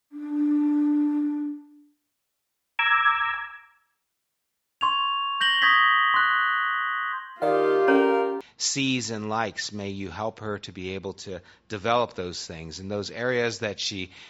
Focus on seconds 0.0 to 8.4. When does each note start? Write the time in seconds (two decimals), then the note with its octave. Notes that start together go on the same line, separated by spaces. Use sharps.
0.12 D4
2.79 A#5 D6 E6 G#6
4.81 C6 C#6 G#6 F7
5.41 G6 A#6 F#7 G7
5.62 C#6 D#6 G6 G#6 A#6 B6
6.14 C6 F#6
7.42 D#3 F4 G4 D5 F5
7.88 C#4 A4 A#4 C#5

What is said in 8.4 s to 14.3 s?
sees and likes, may you help her to be able to develop those things. In those areas that she